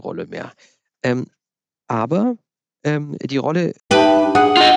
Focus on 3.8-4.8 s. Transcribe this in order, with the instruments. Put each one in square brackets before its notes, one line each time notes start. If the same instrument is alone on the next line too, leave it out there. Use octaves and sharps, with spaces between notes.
[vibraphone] D#4 E5 A5 [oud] G4 B4
[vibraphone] D4
[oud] G#4 [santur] F#5
[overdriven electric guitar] F4 D#5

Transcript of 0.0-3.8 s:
Rolle mehr. Ähm, aber ähm, die Rolle